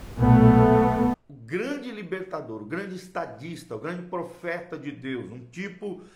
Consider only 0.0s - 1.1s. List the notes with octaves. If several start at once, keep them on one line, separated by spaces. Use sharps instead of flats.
B1 A#2 A3 B3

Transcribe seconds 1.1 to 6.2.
o grande libertador, o grande estadista, o grande profeta de Deus, um tipo